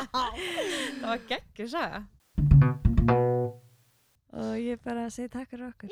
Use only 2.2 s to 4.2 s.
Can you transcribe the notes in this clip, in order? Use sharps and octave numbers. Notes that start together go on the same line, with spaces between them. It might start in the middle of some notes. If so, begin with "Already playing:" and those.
D3
C#3
B2
A#2
A#2
B2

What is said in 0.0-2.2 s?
Það var geggjur saga.